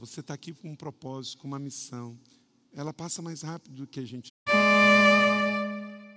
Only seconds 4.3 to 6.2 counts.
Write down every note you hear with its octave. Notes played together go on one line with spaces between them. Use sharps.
G#3 D5